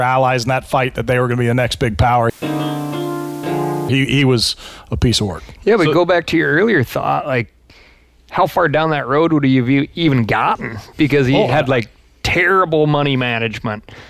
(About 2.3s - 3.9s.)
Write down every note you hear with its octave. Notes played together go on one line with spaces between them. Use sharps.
D3 G3 A#3 C4 D#4
D4
D4 F4
D3 F3 G#3